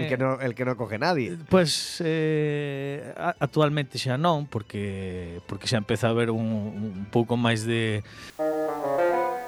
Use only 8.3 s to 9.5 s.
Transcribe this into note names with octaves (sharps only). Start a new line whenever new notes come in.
D#3
D#3
D3
C#3
F3
B3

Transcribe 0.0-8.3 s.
el que no el que no coge nadie. Eh, pues eh, actualmente xa non, porque porque xa empeza a haber un, un pouco máis de,